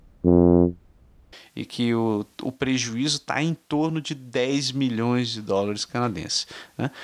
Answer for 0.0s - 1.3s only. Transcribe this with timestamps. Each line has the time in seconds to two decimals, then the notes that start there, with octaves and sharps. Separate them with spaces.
0.24 F2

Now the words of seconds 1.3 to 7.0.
e que o, o prejuízo está em torno de 10 milhões de dólares canadenses. Né?